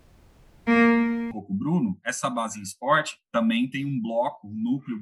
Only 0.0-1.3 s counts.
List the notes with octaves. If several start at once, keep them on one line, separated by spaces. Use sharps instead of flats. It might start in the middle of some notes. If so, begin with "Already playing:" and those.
A#3